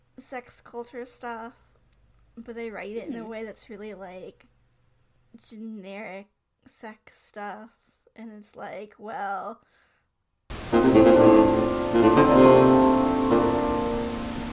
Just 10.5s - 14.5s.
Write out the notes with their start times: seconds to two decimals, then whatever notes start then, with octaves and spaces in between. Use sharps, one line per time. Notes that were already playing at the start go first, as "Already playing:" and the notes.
10.72 A#2 C4 D#4
10.84 C3
10.94 A2
11.05 A#2
11.16 A2 D4 F4
11.94 A#2
12.02 A2 D4 F4
12.16 D3 C4 D#4
12.31 C3 A#3 D4
12.44 A3 C4
13.31 A#2 A#3 D4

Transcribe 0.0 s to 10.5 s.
sex culture stuff, but they write it in a mm-hmm. way that's really like generic sex stuff, and it's like, well,